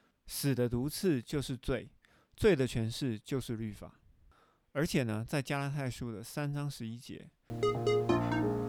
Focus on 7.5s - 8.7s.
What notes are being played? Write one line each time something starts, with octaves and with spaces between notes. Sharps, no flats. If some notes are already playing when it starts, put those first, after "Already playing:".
Already playing: A#2 D#4
G#4
A#2
G#4
A#1 F4
D#4
G#3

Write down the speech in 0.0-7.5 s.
死的毒刺就是罪，罪的诠释就是律法。而且呢，在加拉太书的三章十一节。